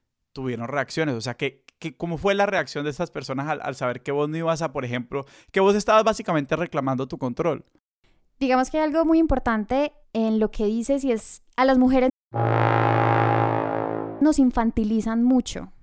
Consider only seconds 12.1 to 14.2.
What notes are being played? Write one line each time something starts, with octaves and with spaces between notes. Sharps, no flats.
A1 A#2